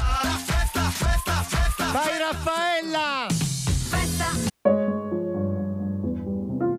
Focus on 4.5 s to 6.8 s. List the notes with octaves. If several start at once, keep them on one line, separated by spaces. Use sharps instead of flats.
G#3 C#5
G#3
F3
G2
G2
G2
E2
G3
C3
F4